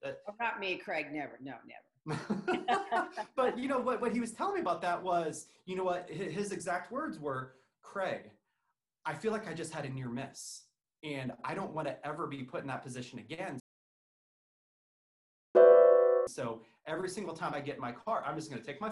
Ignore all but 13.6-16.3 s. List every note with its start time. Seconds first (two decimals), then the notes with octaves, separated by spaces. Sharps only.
15.55 F#4 B4 C5 D5 E5